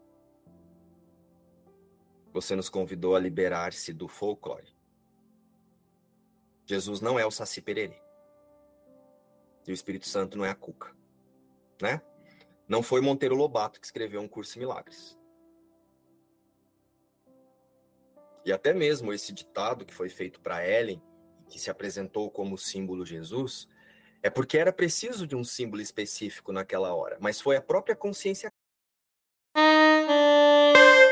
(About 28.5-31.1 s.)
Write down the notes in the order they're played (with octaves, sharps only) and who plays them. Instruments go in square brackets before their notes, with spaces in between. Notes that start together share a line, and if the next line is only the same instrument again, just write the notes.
[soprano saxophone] D#4
D4
[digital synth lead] C5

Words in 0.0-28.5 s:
você nos convidou a liberar-se do folclore. Jesus não é o Saci Pererê. E o Espírito Santo não é a Cuca. Né? Não foi Monteiro Lobato que escreveu um curso em milagres. E até mesmo esse ditado que foi feito para Ellen, que se apresentou como símbolo Jesus, é porque era preciso de um símbolo específico naquela hora, mas foi a própria consciência